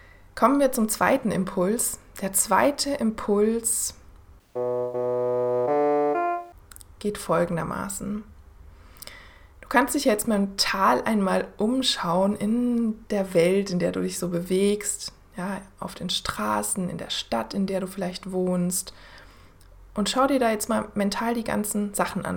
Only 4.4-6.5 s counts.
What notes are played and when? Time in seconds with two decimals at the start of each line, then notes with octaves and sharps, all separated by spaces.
4.55 B2
4.94 B2
5.68 D3
6.14 F4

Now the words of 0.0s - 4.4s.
kommen wir zum zweiten Impuls. Der zweite Impuls